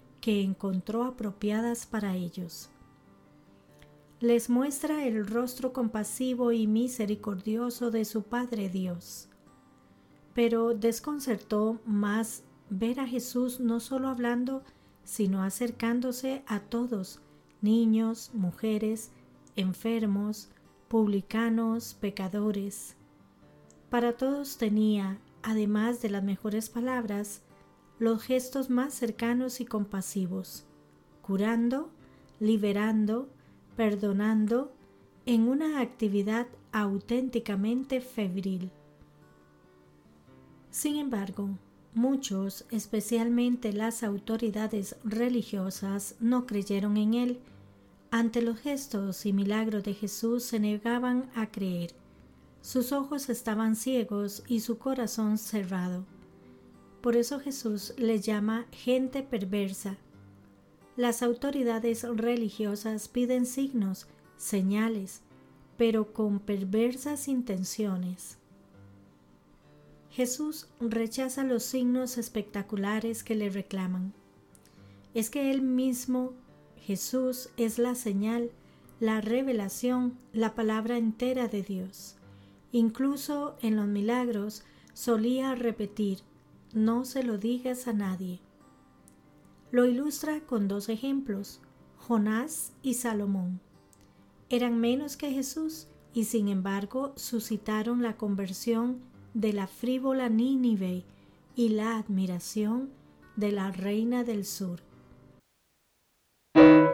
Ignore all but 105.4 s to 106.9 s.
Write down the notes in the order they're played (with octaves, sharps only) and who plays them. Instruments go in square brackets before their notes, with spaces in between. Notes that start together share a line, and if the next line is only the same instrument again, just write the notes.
[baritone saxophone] D#3 [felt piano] E4 B4 C#5